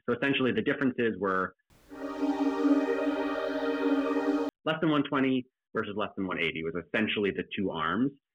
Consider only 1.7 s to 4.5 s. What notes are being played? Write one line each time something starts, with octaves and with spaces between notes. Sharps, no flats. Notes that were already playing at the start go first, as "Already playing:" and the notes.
C#4 D4 G4 A#4 D#5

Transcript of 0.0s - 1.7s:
So essentially, the differences were